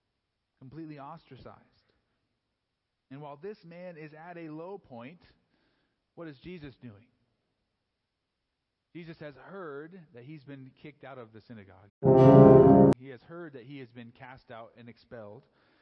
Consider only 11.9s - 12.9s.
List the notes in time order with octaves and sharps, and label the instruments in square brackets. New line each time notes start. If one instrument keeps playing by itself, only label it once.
[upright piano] C#2 [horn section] C3
[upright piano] C#3 G3
C#2
C#3 G3